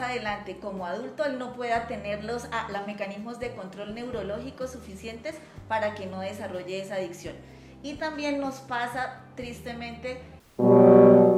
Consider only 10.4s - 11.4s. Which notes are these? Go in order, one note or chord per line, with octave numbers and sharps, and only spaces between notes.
B2 F#3 G3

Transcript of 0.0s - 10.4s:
adelante como adulto él no pueda tener los, ah, los mecanismos de control neurológico suficientes para que no desarrolle esa adicción. Y también nos pasa tristemente